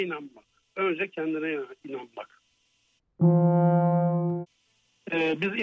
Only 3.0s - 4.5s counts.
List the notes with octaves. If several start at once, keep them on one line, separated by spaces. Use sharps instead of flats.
E3 F3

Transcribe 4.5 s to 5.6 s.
Ee, biz